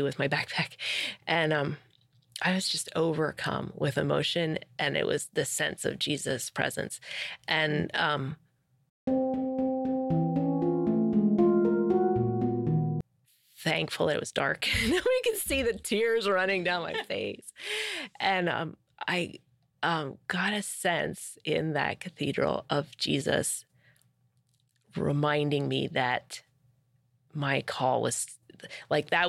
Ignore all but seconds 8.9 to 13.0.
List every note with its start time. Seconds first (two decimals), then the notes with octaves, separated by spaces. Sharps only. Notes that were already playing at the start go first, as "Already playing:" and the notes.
9.07 C4
9.34 C4
9.58 C4
9.85 C4
10.10 E3
10.36 C#4
10.62 F4
10.87 A3
11.13 G#3
11.38 F4
11.65 A#4
11.90 F#4
12.16 A#2
12.41 B3
12.67 D#3